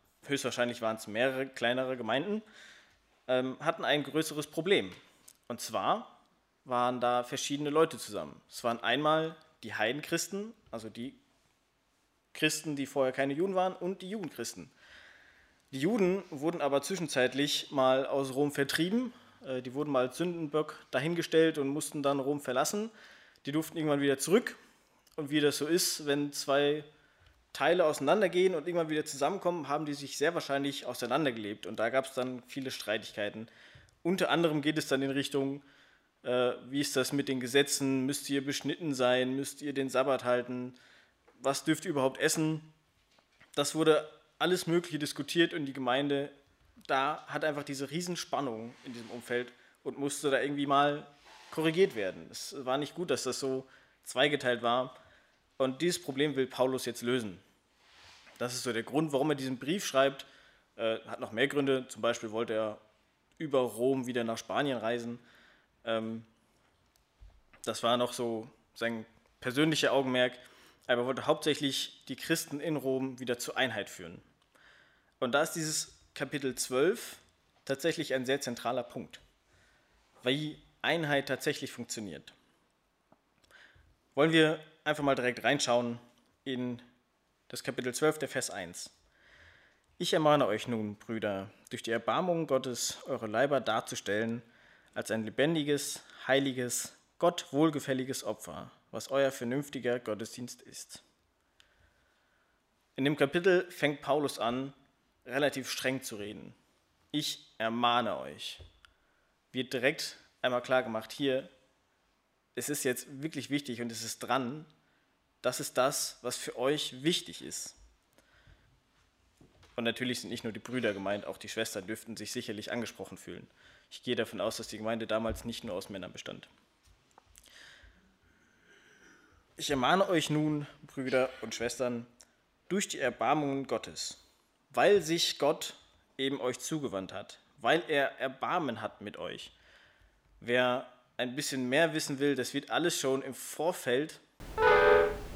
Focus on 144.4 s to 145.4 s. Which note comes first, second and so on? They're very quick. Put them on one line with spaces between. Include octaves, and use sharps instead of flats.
A4 B4 G#4 D5 G5